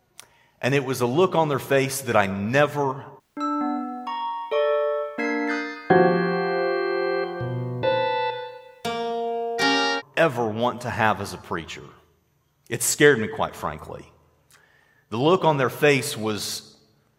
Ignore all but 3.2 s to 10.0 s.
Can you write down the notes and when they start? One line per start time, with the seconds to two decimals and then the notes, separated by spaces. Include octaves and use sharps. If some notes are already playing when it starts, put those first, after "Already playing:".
3.37 D4 E6
3.61 B3
4.07 A#5 C#6
4.51 A4 D5 C#6
5.18 A#3 D4 A#4 G#6 B6 C7
5.48 D#6 F#6 G6 A6 C7
5.90 F3 F#4 G4 C5 G#6
7.40 B2
7.83 B4 C5 A5
8.85 A#3
9.59 C#4 G4 A#4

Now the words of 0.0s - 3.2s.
And it was a look on their face that I never,